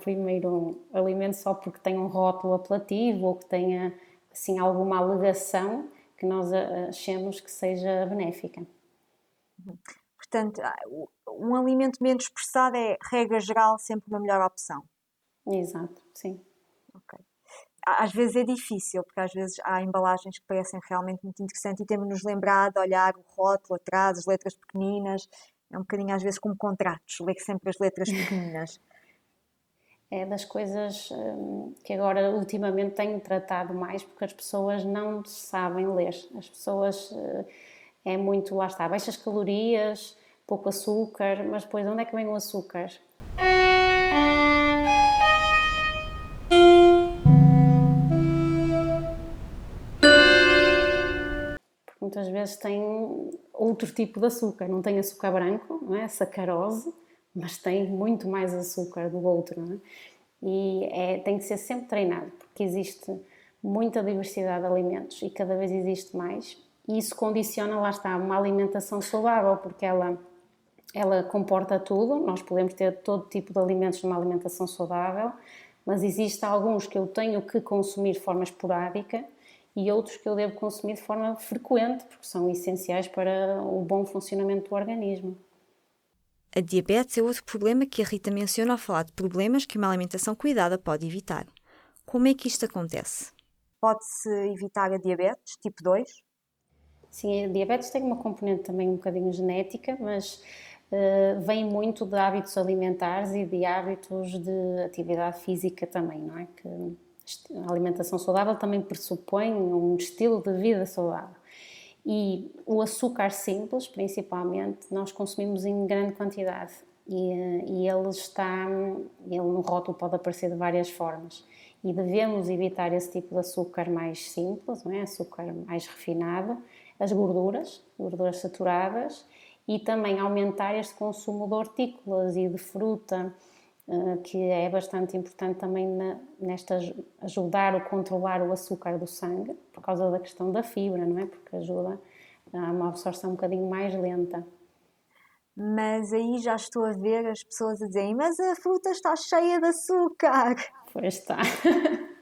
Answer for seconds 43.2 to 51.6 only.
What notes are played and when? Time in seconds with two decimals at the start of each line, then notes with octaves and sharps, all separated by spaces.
43.40 F#4
44.13 D4
44.86 G#5
45.23 D#5
46.51 F4
47.25 D3 F3 B3 C4
48.11 E4
50.03 D4 F4 F#4 C5 D5 F#6 A6 F#7